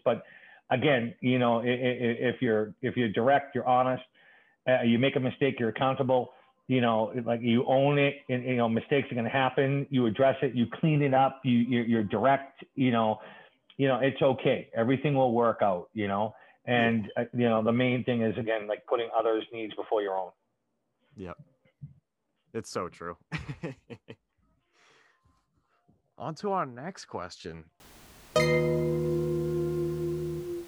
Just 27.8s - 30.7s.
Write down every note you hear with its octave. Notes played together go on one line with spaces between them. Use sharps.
D#2 F4 B4 D#5 C7